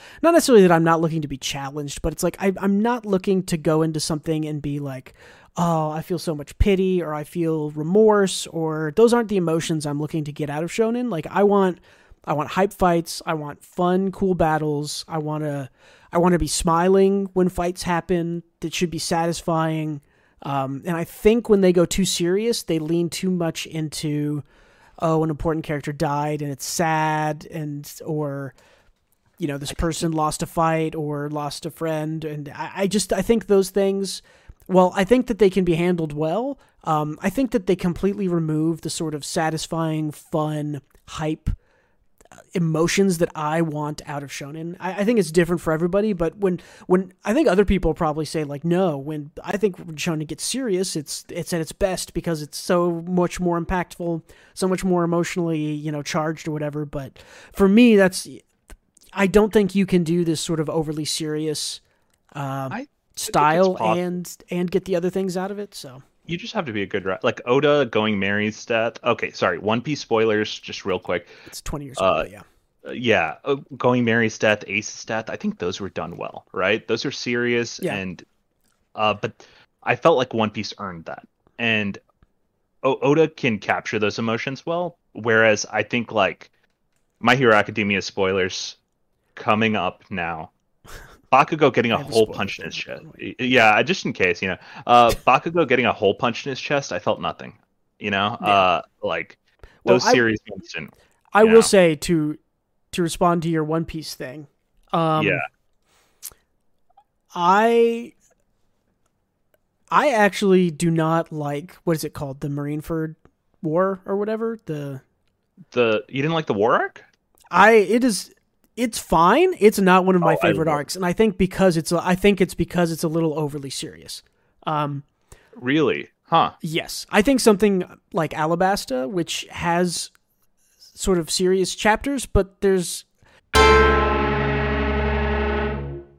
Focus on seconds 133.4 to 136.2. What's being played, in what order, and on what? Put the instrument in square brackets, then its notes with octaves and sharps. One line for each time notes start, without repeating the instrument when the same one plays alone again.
[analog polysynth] C#2 [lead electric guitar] G#3 A3 [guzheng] A4 C5 G5